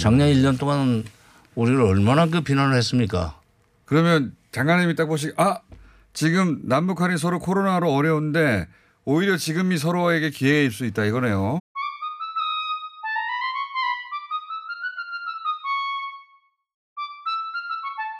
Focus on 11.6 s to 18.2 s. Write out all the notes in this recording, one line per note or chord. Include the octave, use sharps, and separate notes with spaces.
C#6
D6
D#6
E6
E6
D#6
A5
A#5
B5
C6
C#6
C6
B5
D6
D#6
E6
F6
F#6
F6
F6
E6
D#6
C#6
D6
E6
F6
E6
C#6
A5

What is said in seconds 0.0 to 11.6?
작년 1년 동안 우리를 얼마나 그 비난을 했습니까? 그러면 장관님이 딱 보시 아 지금 남북한이 서로 코로나로 어려운데 오히려 지금이 서로에게 기회일 수 있다 이거네요.